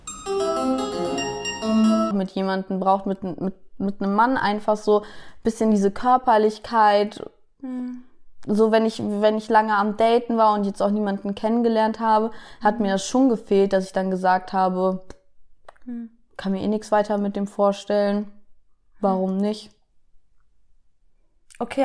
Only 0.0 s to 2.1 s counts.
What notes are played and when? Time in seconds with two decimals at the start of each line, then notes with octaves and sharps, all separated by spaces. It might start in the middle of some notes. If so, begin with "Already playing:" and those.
0.08 D#6
0.26 G4
0.40 E4
0.57 C4
0.78 G#4
0.92 F3
1.05 C#3
1.18 A#5
1.45 A#5
1.62 A3
1.84 E4